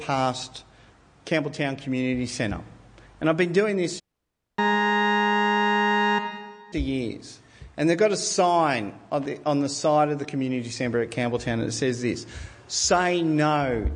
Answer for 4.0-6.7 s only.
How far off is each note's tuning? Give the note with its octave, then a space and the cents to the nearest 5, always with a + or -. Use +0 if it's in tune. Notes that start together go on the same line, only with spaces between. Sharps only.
G#3 +0 A#5 +0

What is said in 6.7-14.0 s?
for years. And they've got a sign on the, on the side of the community centre at Campbelltown that says this Say no